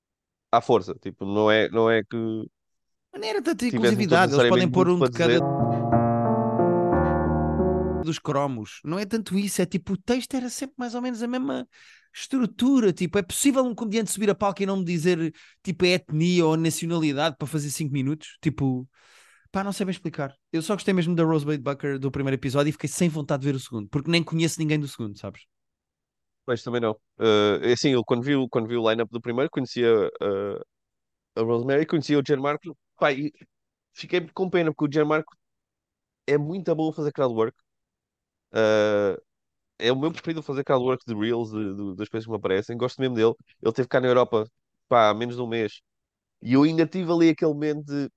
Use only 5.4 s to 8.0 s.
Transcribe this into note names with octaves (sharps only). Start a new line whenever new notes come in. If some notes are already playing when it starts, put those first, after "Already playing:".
Already playing: C#3 E3
A#2
A#2
A3
F3
D#2
D#2
F#3